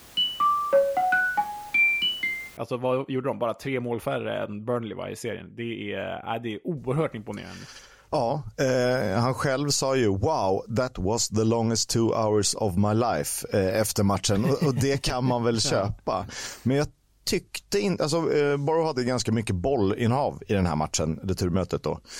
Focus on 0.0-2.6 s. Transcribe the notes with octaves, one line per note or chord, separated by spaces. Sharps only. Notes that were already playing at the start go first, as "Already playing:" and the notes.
F#7
D6
C#5
F#5
F#6
G#5
D7
F#7
C7